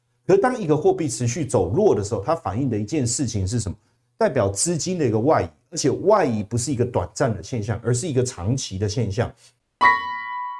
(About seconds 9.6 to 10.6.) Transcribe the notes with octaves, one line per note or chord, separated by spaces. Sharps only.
B5 C#6 A#6 B6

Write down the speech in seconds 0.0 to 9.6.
可是当一个货币持续走弱的时候，它反映的一件事情是什么？代表资金的一个外移。而且外移不是一个短暂的现象，而是一个长期的现象。